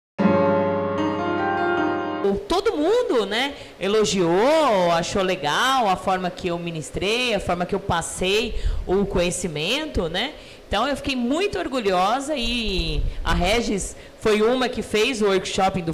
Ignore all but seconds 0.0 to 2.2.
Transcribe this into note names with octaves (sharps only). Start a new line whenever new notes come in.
G2 F3 G#3 C#4
D#4
F4
G4
F4
D#4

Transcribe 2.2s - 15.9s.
Todo mundo, né, elogiou, achou legal a forma que eu ministrei, a forma que eu passei o conhecimento, né? Então eu fiquei muito orgulhosa e a Regis foi uma que fez o workshop do